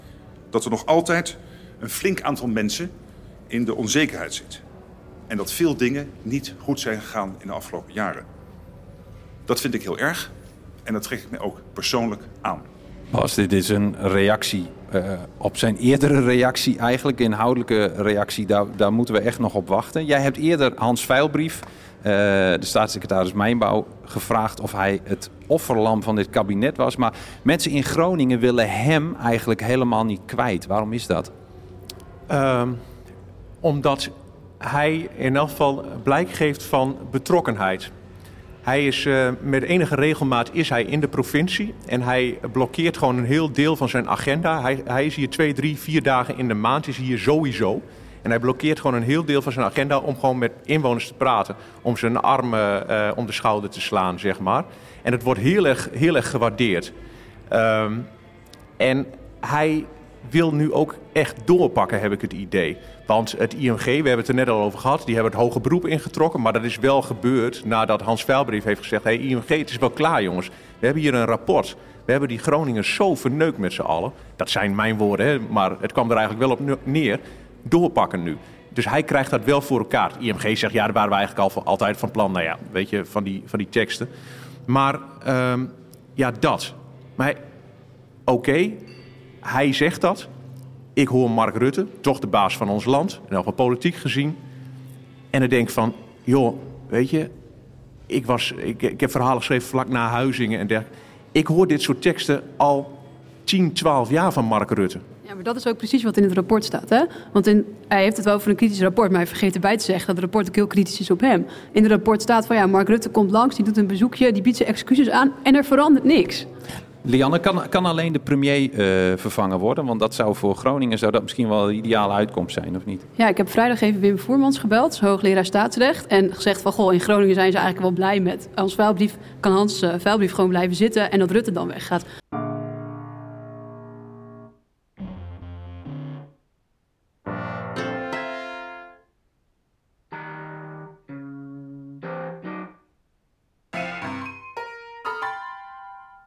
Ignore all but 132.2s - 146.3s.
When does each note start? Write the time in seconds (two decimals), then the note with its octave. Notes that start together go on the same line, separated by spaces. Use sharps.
132.32 A#1 D3 F5 F#5 D6
135.00 D1 F#3 G3
135.16 F2
135.41 F2
135.85 D3 C4 D4
137.26 A#1 G2 D4
137.76 C4 F4 A4
138.13 E5 A#5 G#6
140.12 D#3 G3 A#5
141.09 C#3
142.03 E3 C4 G4 C5 D5
142.44 F#3 D#4 D5
143.73 C2 F3 E5 F5 C#7 D#7
144.02 G2 C3
144.22 C6 D#7
144.57 A#4
145.05 A4 A#5 B5 D#6 F6
145.22 G5 B5 C6 A6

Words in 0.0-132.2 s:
Dat er nog altijd een flink aantal mensen in de onzekerheid zit. En dat veel dingen niet goed zijn gegaan in de afgelopen jaren. Dat vind ik heel erg en dat trek ik me ook persoonlijk aan. Bas, dit is een reactie uh, op zijn eerdere reactie, eigenlijk inhoudelijke reactie. Daar, daar moeten we echt nog op wachten. Jij hebt eerder Hans Veilbrief, uh, de staatssecretaris Mijnbouw, gevraagd of hij het offerlam van dit kabinet was. Maar mensen in Groningen willen hem eigenlijk helemaal niet kwijt. Waarom is dat? Um, omdat hij in elk geval blijk geeft van betrokkenheid. Hij is uh, met enige regelmaat is hij in de provincie en hij blokkeert gewoon een heel deel van zijn agenda. Hij, hij is hier twee, drie, vier dagen in de maand, is hier sowieso. En hij blokkeert gewoon een heel deel van zijn agenda om gewoon met inwoners te praten. Om zijn armen uh, om de schouder te slaan, zeg maar. En het wordt heel erg, heel erg gewaardeerd. Um, en hij wil nu ook echt doorpakken, heb ik het idee. Want het IMG, we hebben het er net al over gehad, die hebben het hoge beroep ingetrokken. Maar dat is wel gebeurd nadat Hans Veilbrief heeft gezegd: hey, IMG, het is wel klaar, jongens. We hebben hier een rapport. We hebben die Groningen zo verneukt met z'n allen. Dat zijn mijn woorden, hè, maar het kwam er eigenlijk wel op neer. Doorpakken nu. Dus hij krijgt dat wel voor elkaar. IMG zegt, ja, daar waren we eigenlijk al altijd van plan. Nou ja, weet je, van die, van die teksten. Maar um, ja, dat. Maar oké, hij zegt dat. Ik hoor Mark Rutte, toch de baas van ons land, en van politiek gezien. En ik denk van, joh, weet je, ik, was, ik, ik heb verhalen geschreven vlak na Huizingen en dergelijke. Ik hoor dit soort teksten al 10, 12 jaar van Mark Rutte. Ja, maar dat is ook precies wat in het rapport staat. Hè? Want in, hij heeft het wel over een kritisch rapport, maar hij vergeet erbij te zeggen dat het rapport ook heel kritisch is op hem. In het rapport staat van ja, Mark Rutte komt langs, die doet een bezoekje, die biedt zijn excuses aan en er verandert niks. Lianne, kan, kan alleen de premier eh, vervangen worden? Want dat zou voor Groningen zou dat misschien wel de ideale uitkomst zijn, of niet? Ja, ik heb vrijdag even Wim Voermans gebeld, hoogleraar staatsrecht. En gezegd van, goh, in Groningen zijn ze eigenlijk wel blij met... Hans vuilbrief kan Hans uh, vuilbrief gewoon blijven zitten en dat Rutte dan weggaat.